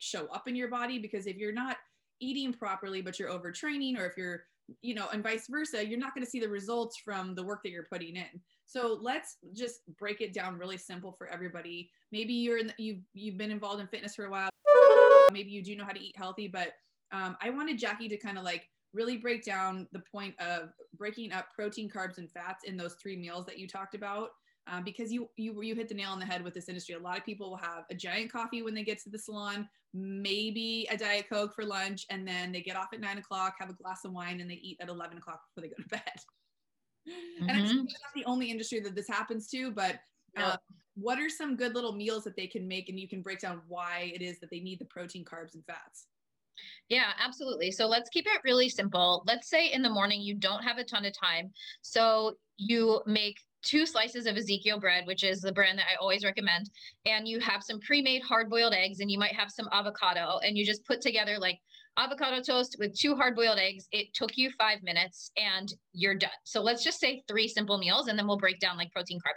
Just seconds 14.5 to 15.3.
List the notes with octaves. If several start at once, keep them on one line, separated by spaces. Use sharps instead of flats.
D5
B4
C#5
A4
B4
C#5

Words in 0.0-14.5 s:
show up in your body. Because if you're not eating properly, but you're overtraining, or if you're, you know, and vice versa, you're not going to see the results from the work that you're putting in. So let's just break it down really simple for everybody. Maybe you're in, the, you've you've been involved in fitness for a while.